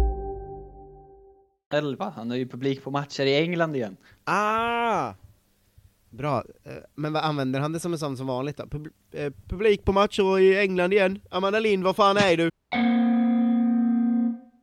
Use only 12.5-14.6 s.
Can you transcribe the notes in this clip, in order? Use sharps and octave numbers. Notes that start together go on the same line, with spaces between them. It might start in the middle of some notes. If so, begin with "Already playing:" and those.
A#3 C4 F#5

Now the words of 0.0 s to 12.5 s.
11. Han har ju publik på matcher i England igen. Ah! Bra, Eh, men vad använder han det som en sån som vanligt då? Pub eh, publik på matcher i England igen, Amanda Lind, vad fan är du?